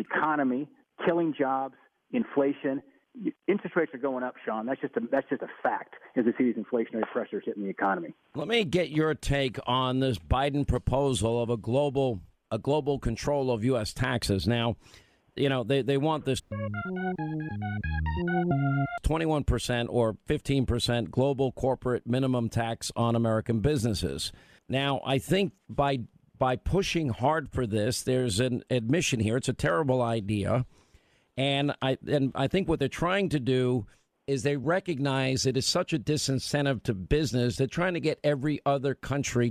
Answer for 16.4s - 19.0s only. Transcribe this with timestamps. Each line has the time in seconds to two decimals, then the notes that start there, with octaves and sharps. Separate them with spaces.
16.51 G#2 C#5
16.74 F5
16.85 F#3
16.96 F#5
17.18 D#3 G#5
17.40 G#5
17.51 G#2
17.62 F#5
17.84 D#2 G#5
18.06 A#5
18.16 F3
18.28 F#5
18.51 C#3 F5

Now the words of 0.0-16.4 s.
economy, killing jobs, inflation. Interest rates are going up, Sean. That's just a, that's just a fact as we see these inflationary pressures hitting the economy. Let me get your take on this Biden proposal of a global a global control of U.S. taxes. Now, you know, they, they want this